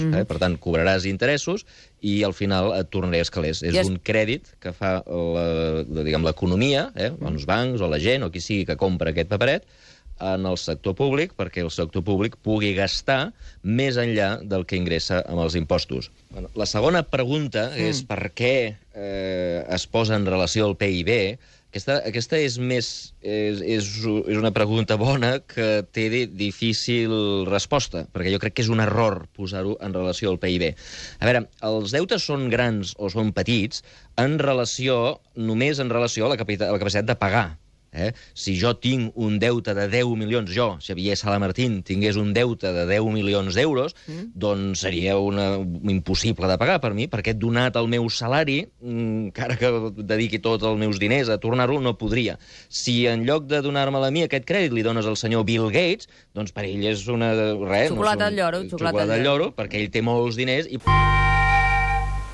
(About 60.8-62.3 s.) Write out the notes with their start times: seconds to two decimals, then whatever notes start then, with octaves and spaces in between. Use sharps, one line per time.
60.87 G1 A#4 G5 C6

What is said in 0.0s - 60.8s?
Mhm. Eh? Per tant, cobraràs interessos i al final et tornaré els calés. És es- un crèdit que fa l'economia, eh? Mhm. els bancs o la gent o qui sigui que compra aquest paperet, en el sector públic perquè el sector públic pugui gastar més enllà del que ingressa amb els impostos. Bueno, la segona pregunta mm. és per què eh, es posa en relació al PIB. Aquesta, aquesta és més és, és, és una pregunta bona que té di- difícil resposta, perquè jo crec que és un error posar-ho en relació al PIB. A veure, els deutes són grans o són petits en relació, només en relació a la, capita, a la capacitat de pagar. Eh? Si jo tinc un deute de 10 milions, jo, Xavier Sala Martín, tingués un deute de 10 milions d'euros, mm. doncs seria una, impossible de pagar per mi, perquè donat el meu salari, mm, encara que dediqui tots els meus diners a tornar-lo, no podria. Si en lloc de donar-me a mi aquest crèdit li dones al senyor Bill Gates, doncs per ell és una... Res, Xocolata no al lloro, xocolata xocolata al lloro, perquè ell té molts diners i,